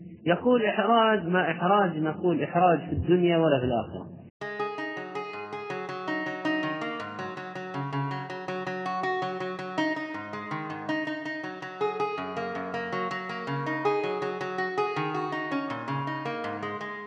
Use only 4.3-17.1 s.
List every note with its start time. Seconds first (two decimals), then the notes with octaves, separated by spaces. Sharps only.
4.41 G#3
4.59 G#4
4.78 D#4
4.97 F#3
5.15 G#4
5.33 G#2
5.53 G#4
5.70 F#3
5.89 F#3
6.08 D#4
6.26 F#3
6.45 D#4
6.63 D#3
6.81 A#3
7.00 G#2
7.19 F#3
7.37 F#3
7.55 F#3
7.74 C#3
7.93 C#3
8.11 F#3
8.30 F#3
8.48 F#3
8.67 F#3
8.86 F#4
9.03 F#4
9.22 F#3
9.40 F#3
9.59 F#3
9.78 D#4
9.96 D#4
10.14 G#2
10.33 G#3
10.51 D#3
10.70 G#2
10.89 D#4
11.07 D#4
11.25 D#4
11.44 F#3
11.62 F#3
11.81 G#4
12.00 G#4
12.18 F#2
12.37 A#3
12.55 F#2
12.74 A#3
12.92 F#3
13.11 F#3
13.29 A#3
13.47 C#3
13.66 D#4
13.85 G#4
14.03 F#3
14.22 F#3
14.41 F#3
14.58 F#4
14.78 G#4
14.96 D#3
15.14 F#4
15.32 D#4
15.51 C#4
15.70 A#2
15.88 C#3
16.07 D#4
16.25 A#3
16.44 G#2
16.62 G#3
16.81 G#3